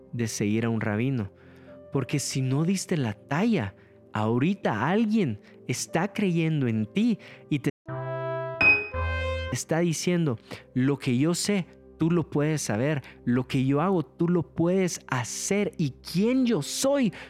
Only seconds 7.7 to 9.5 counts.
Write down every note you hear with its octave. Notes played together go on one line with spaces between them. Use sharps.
C3 E4
G#4 D#7
E2 C5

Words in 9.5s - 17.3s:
está diciendo, lo que yo sé, tú lo puedes saber, lo que yo hago, tú lo puedes hacer y quien yo soy,